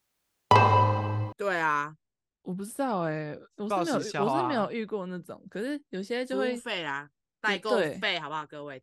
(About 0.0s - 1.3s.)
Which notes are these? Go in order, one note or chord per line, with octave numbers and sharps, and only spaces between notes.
G#2 C5 B5